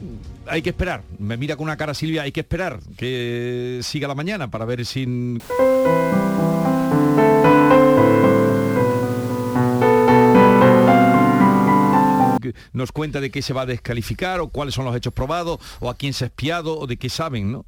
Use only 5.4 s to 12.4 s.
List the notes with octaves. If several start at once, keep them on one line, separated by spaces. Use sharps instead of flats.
B4
C4 C5
E3 B4
G3
E3
C4
D3
A3 A4
D3 B4
C4 C5
A2 B4
G3 C5
A2
B2 B4
B3
B3
B2
B3 A4
B2 A4
G3 B4
B2 C5
C4 F5
D3 C6
G3 B5
D3 B5
C4 A5
B2 G5